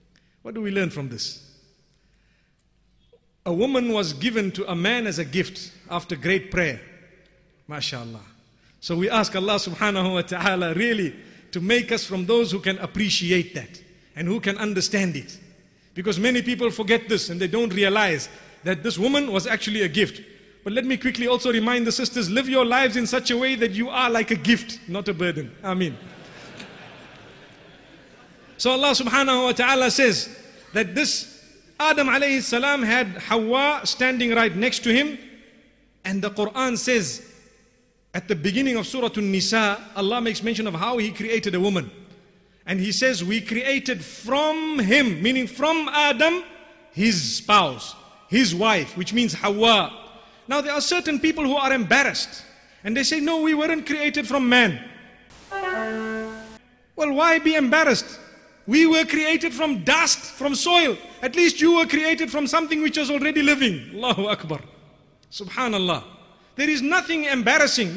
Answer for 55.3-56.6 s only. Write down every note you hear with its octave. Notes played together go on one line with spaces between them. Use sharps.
G4
F#4
A3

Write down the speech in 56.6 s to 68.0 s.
Well, why be embarrassed? We were created from dust, from soil. At least you were created from something which was already living. Allahu Akbar. Subhanallah. There is nothing embarrassing.